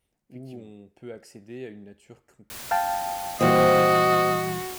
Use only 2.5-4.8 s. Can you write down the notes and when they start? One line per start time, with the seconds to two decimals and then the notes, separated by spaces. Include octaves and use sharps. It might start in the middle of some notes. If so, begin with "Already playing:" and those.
2.71 F5 G5 A5
3.41 A#2 E3 G3 A#3 C4 F#4 D#5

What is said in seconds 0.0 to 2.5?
où on peut accéder à une nature